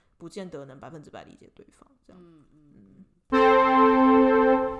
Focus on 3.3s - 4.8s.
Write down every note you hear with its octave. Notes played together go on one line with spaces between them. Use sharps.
C4 A4 C5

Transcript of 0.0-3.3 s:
不见得能百分之百理解对方。这样，嗯嗯，